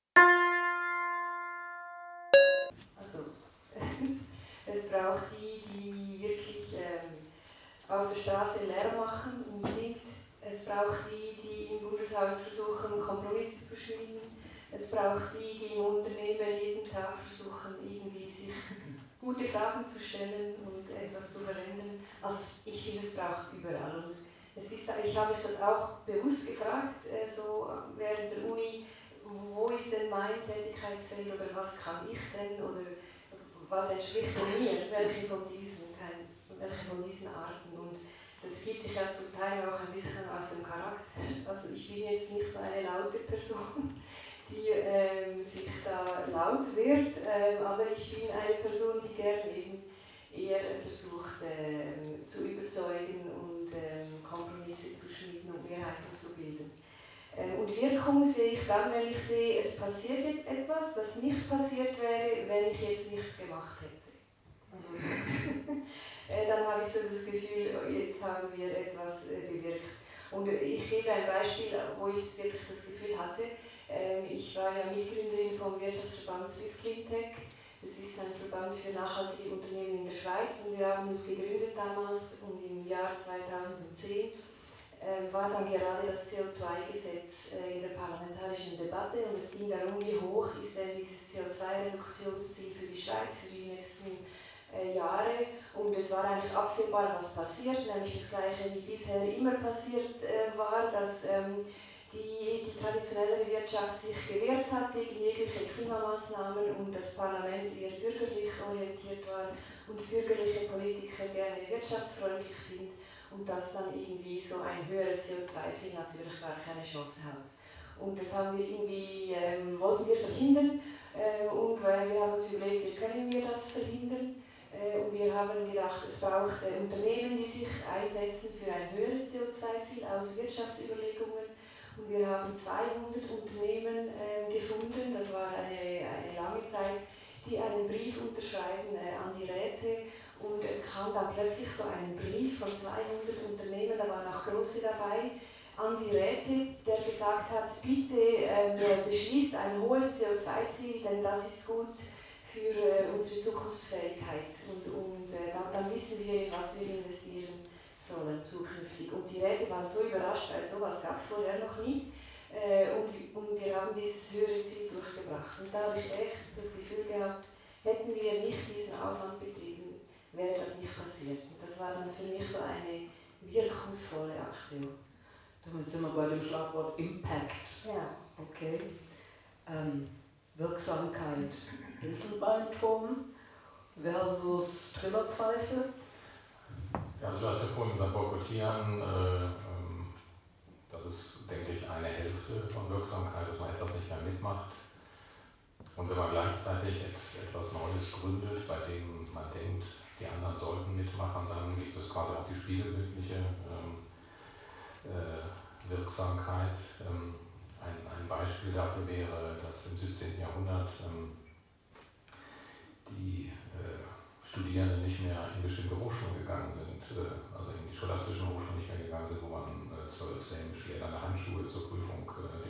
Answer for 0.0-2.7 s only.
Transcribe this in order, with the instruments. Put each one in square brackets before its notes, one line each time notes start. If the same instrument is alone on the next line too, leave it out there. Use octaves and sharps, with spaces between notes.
[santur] F4 [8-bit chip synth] A6
[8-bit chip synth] C#5